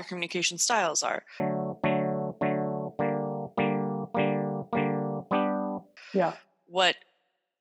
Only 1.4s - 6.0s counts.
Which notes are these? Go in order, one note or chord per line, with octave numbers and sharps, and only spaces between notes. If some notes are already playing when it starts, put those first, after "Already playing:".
Already playing: D3 F#3 A3
D3 F#3 A3
D3 F#3 A3
D3 G3 A#3
D3 G3 A#3
D3 G3 A#3
D3 G3 A#3
G3 B3 D4 G4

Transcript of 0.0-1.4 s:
your communication styles are.